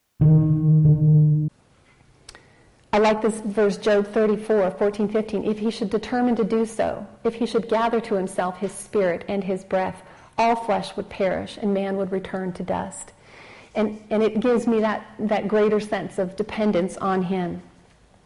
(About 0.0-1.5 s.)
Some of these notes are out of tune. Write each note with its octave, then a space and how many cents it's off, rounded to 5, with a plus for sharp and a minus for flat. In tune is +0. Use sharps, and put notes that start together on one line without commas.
D#3 -5
D#3 -40